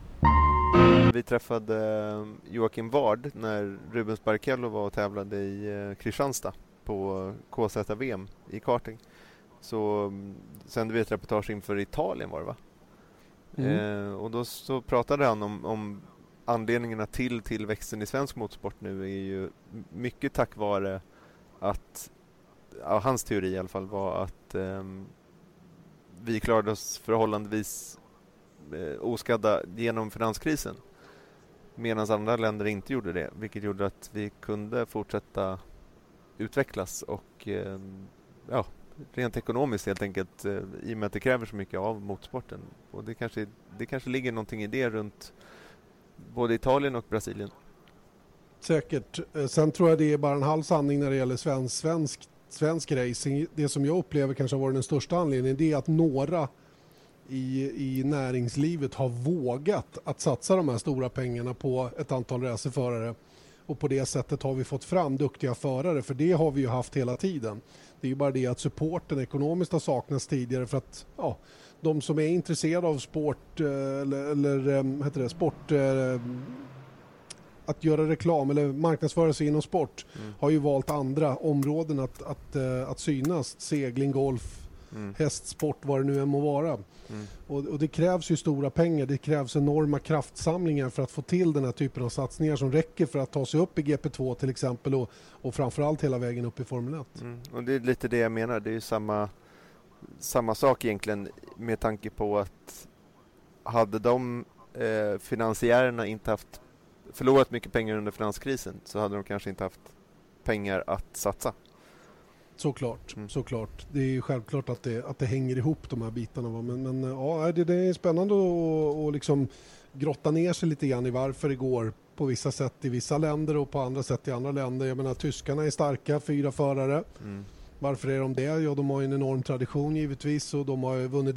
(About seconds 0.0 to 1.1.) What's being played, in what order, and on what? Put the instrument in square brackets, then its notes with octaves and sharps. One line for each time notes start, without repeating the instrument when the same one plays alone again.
[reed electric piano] D2 A#5 C6
[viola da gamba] A#2 C4 [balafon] F3 F4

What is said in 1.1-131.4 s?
vi träffade eh, Joakim Ward när Rubens Barrichello var och tävlade i eh, Kristianstad på KZ-VM i karting. Så mm, sände vi ett reportage inför Italien var det va? Mm. Eh, och då så pratade han om, om anledningarna till tillväxten i svensk motorsport nu är ju mycket tack vare att, ja, hans teori i alla fall var att ehm, vi klarade oss förhållandevis eh, oskadda genom finanskrisen. Medan andra länder inte gjorde det, vilket gjorde att vi kunde fortsätta utvecklas och eh, ja, rent ekonomiskt helt enkelt eh, i och med att det kräver så mycket av motorsporten. Och det kanske, det kanske ligger någonting i det runt både Italien och Brasilien. Säkert. Eh, sen tror jag det är bara en halv sanning när det gäller svensk, svenskt svensk racing. Det som jag upplever kanske har varit den största anledningen det är att några i, i näringslivet har vågat att satsa de här stora pengarna på ett antal racerförare. Och på det sättet har vi fått fram duktiga förare för det har vi ju haft hela tiden. Det är ju bara det att supporten ekonomiskt har saknats tidigare för att ja, de som är intresserade av sport eh, eller, eller eh, heter det, sport eh, att göra reklam eller marknadsföra sig inom sport mm. har ju valt andra områden att, att, att synas. Segling, golf, mm. hästsport, vad det nu än må vara. Mm. Och, och, det krävs ju stora pengar, det krävs enorma kraftsamlingar för att få till den här typen av satsningar som räcker för att ta sig upp i GP2 till exempel och, och framförallt hela vägen upp i Formel 1. Mm. Och det är lite det jag menar, det är ju samma, samma sak egentligen med tanke på att hade de eh, finansiärerna inte haft förlorat mycket pengar under finanskrisen så hade de kanske inte haft pengar att satsa. Såklart, mm. såklart. Det är ju självklart att det, att det hänger ihop de här bitarna. Va? Men, men ja, det, det är spännande att liksom grotta ner sig lite grann i varför det går på vissa sätt i vissa länder och på andra sätt i andra länder. Jag menar tyskarna är starka, fyra förare. Mm. Varför är de det? Ja, de har en enorm tradition givetvis och de har vunnit